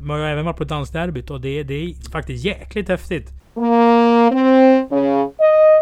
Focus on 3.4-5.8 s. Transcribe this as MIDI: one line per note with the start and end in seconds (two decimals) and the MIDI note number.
3.58 4.30 58
4.31 4.79 60
4.91 5.22 49
5.39 5.79 75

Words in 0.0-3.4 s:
Men jag har även varit på dansderbyt och det, det är faktiskt jäkligt häftigt.